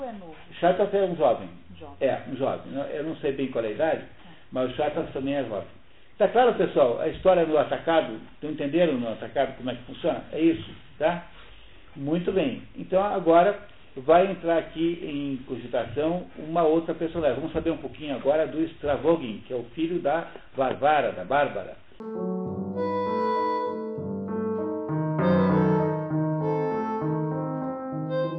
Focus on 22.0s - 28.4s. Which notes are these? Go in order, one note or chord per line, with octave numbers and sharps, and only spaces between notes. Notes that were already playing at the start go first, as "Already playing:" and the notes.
Already playing: A3
F#3
G2
D#4 B4
A3
D#4
A3
G2
A3
D#4
D#3
F#2 C5
B4
D#3 A4
D#4
D#3
C4 A4
A3
D#3
C4
C4
D#3
C5
E3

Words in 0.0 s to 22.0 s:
ou é novo? Chatov é um jovem. jovem. É, um jovem. Eu não sei bem qual é a idade, mas o Chatov também é jovem. Está claro, pessoal? A história no atacado, estão entendendo no atacado como é que funciona? É isso, tá? Muito bem. Então agora vai entrar aqui em cogitação uma outra personagem. Vamos saber um pouquinho agora do Stravogin, que é o filho da Varvara, da Bárbara.